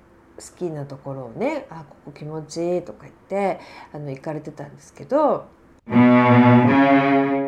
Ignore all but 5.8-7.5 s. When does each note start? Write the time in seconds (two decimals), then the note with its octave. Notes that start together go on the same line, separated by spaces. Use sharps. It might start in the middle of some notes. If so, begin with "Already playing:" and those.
5.92 B2
6.68 C#3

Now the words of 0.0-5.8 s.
好きなところをね「あここ気持ちいい」とか言ってあの行かれてたんですけど